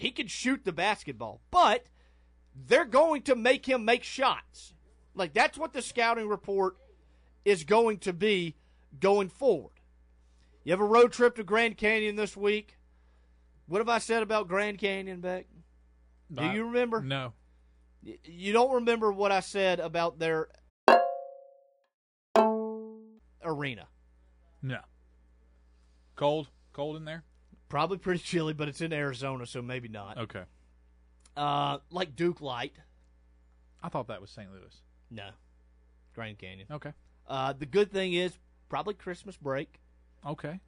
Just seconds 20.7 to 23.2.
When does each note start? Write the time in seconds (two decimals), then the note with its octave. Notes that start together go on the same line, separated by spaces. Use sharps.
20.88 C5 C#5 F5
22.36 A3 A4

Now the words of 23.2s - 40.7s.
arena. No. Cold? Cold in there? Probably pretty chilly, but it's in Arizona, so maybe not. Okay. Uh, like Duke Light. I thought that was St. Louis. No. Grand Canyon. Okay. Uh, the good thing is probably Christmas break. Okay.